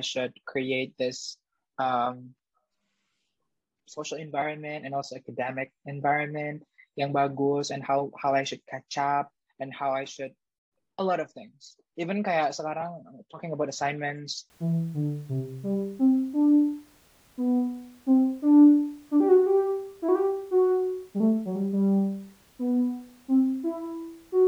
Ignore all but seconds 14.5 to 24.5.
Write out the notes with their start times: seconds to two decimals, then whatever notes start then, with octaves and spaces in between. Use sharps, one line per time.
14.60 E3
14.94 D3
15.29 C3
15.63 G3
15.99 C4
16.33 D4
17.38 B3
18.06 C4
18.42 D4
19.11 D4
19.20 G4
19.29 F#4
19.46 G4
20.02 E4
20.09 F#4
20.15 G4
20.51 F#4
21.15 G3
21.20 A3
21.45 F#3
21.55 G3
21.73 G3
22.59 B3
23.28 C4
23.63 E4
24.32 F#4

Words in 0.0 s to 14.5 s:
should create this um social environment and also academic environment yang bagus and how how I should catch up and how I should a lot of things. Even kayak sekarang talking about assignments,